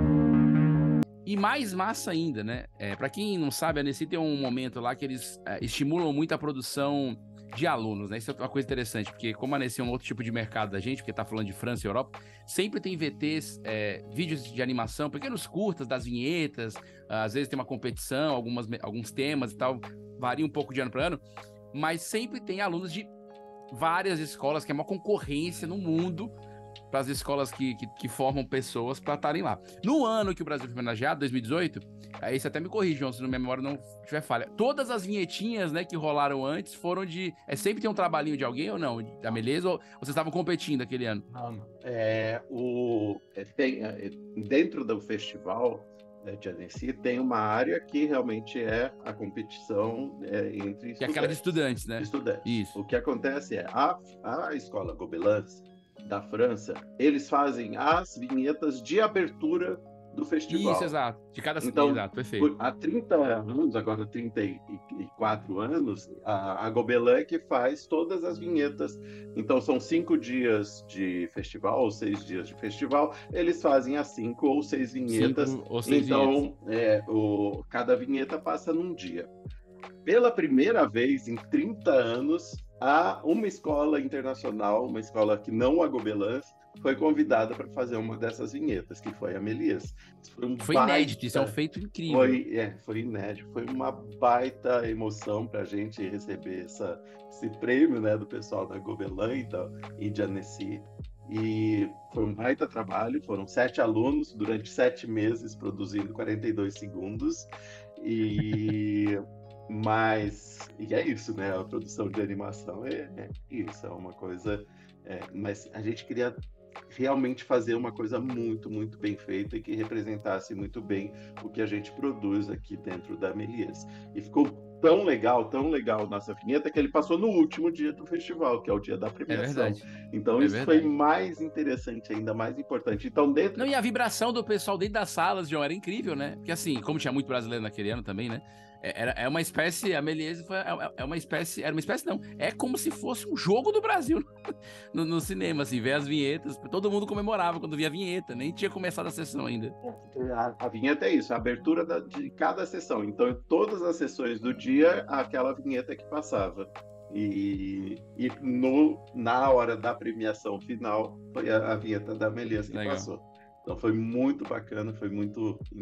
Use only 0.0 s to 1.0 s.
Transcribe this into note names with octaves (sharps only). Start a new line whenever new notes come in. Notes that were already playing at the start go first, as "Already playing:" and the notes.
Already playing: D#2 D#3 A#3 D4
D#2
D#3
D#3
D#2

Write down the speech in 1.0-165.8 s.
E mais massa ainda, né? É, para quem não sabe, a Nessi tem um momento lá que eles uh, estimulam muito a produção de alunos, né? Isso é uma coisa interessante, porque como a Nessi é um outro tipo de mercado da gente, porque tá falando de França e Europa, sempre tem VTs, é, vídeos de animação, pequenos curtas das vinhetas, às vezes tem uma competição, algumas, alguns temas e tal, varia um pouco de ano para ano, mas sempre tem alunos de várias escolas, que é uma concorrência no mundo para as escolas que, que, que, formam pessoas para estarem lá. No ano que o Brasil foi homenageado, 2018, aí você até me corrige, João, se minha memória não tiver falha. Todas as vinhetinhas, né, que rolaram antes foram de. É sempre tem um trabalhinho de alguém ou não? Da beleza? Ou vocês estavam competindo aquele ano? Não, É, o, é, tem, é, dentro do festival né, de Annecy, tem uma área que realmente é a competição é, entre estudantes. Que é aquela de estudantes, né? Estudantes. Isso. O que acontece é, a, a escola Gobelins, da França, eles fazem as vinhetas de abertura do festival. Isso, exato. De cada então, exato, perfeito. há 30 anos, agora 34 anos, a, a Gobelin que faz todas as vinhetas. Então são cinco dias de festival, ou seis dias de festival, eles fazem as cinco ou seis vinhetas. Cinco ou seis então, vinhetas. É, o, cada vinheta passa num dia. Pela primeira vez em 30 anos, a uma escola internacional, uma escola que não a Gobelins, foi convidada para fazer uma dessas vinhetas, que foi a Melias. Foi, um foi baita, inédito, isso é um feito incrível. Foi, é, foi inédito, foi uma baita emoção para a gente receber essa, esse prêmio né, do pessoal da Gobelin e de Annecy. E foi um baita trabalho, foram sete alunos durante sete meses produzindo 42 segundos. E Mas, e é isso, né? A produção de animação é, é isso, é uma coisa. É, mas a gente queria realmente fazer uma coisa muito, muito bem feita e que representasse muito bem o que a gente produz aqui dentro da Melies. E ficou tão legal, tão legal nossa vinheta que ele passou no último dia do festival, que é o dia da premiação. É então é isso verdade. foi mais interessante, ainda mais importante. Então dentro Não, e a vibração do pessoal dentro das salas, João, era incrível, né? Porque assim, como tinha muito brasileiro naquele ano também, né? É, era, é uma espécie, a Meliese foi, é, é, uma espécie, era uma espécie não, é como se fosse um jogo do Brasil no, no, cinema, assim, ver as vinhetas, todo mundo comemorava quando via a vinheta, nem tinha começado a sessão ainda. A, a vinheta é isso, a abertura da, de cada sessão, então todas as sessões do dia, aquela vinheta que passava. E, e no, na hora da premiação final, foi a, a vinheta da Melias que Legal. passou. Então foi muito bacana, foi muito